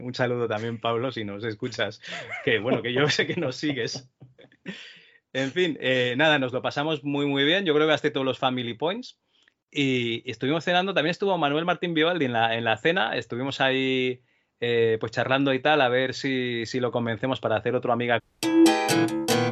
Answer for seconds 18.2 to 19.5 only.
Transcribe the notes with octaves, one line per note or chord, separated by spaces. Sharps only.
D2 E4
A3 G4 G#4 B4 D#5 G5
A#2 D3 E3 G#3
D2
A#2 D#3 B3